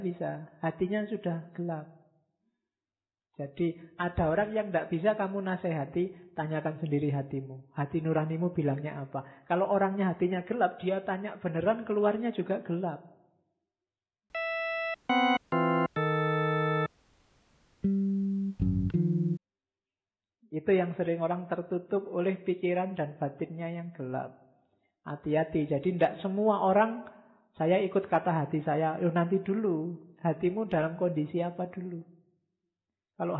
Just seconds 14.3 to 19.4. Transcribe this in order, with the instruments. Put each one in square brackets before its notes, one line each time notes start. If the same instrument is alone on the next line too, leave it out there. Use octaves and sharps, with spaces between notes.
[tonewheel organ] E5
B3 C4 F#5
E3 C4 F4
D#3 A4
[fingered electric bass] G3
G#1 F#2
D#3 F3